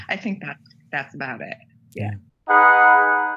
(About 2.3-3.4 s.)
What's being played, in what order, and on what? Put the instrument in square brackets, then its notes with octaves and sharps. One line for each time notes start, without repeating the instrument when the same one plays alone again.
[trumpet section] D#4 G#4 B4 F#5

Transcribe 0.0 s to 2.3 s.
I think that that's about it. Yeah.